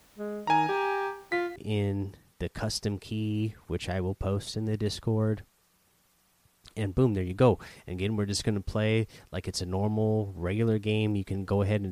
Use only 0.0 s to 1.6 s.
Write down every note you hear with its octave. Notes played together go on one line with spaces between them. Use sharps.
G#3
D#3 G#5 A#5
G4
F4 B6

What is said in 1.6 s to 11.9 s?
in the custom key, which I will post in the Discord and boom there you go and again we're just going to play like it's a normal regular game you can go ahead and